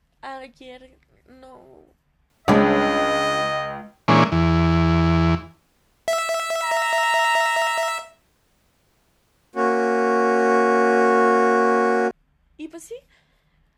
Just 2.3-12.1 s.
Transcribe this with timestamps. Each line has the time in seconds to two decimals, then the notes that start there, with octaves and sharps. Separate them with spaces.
2.48 C#2 G#3 C#4 D4 D#5
4.08 A#2 E3 G#3 C#4 D4
4.32 E2
6.08 E5
6.64 A#5
9.55 A#3 C#4 F#4